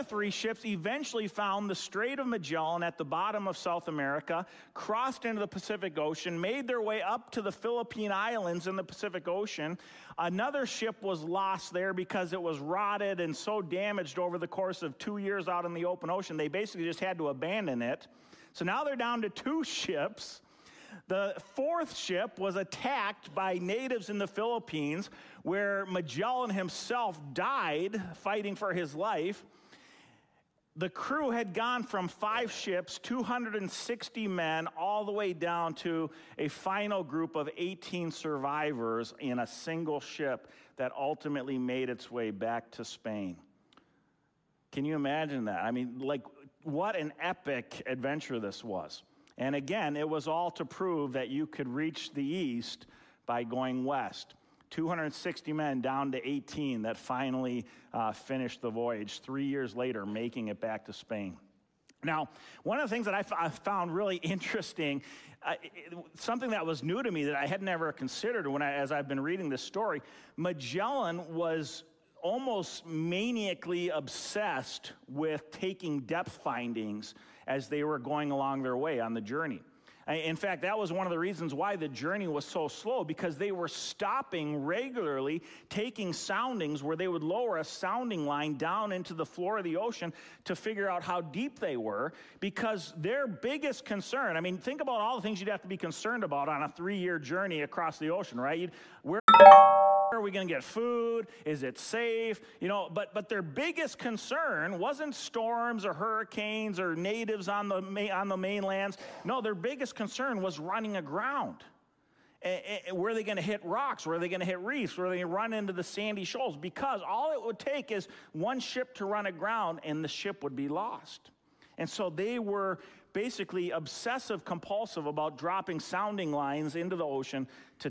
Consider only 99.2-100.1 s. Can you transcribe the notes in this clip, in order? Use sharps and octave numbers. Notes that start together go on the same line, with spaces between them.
E6
A#5
D5
G5
C#6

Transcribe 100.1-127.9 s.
are we going to get food? Is it safe? You know, but, but their biggest concern wasn't storms or hurricanes or natives on the, on the mainlands. No, their biggest concern was running running aground. Where are they going to hit rocks? Where are they going to hit reefs? Where are they going to run into the sandy shoals? Because all it would take is one ship to run aground and the ship would be lost. And so they were basically obsessive compulsive about dropping sounding lines into the ocean to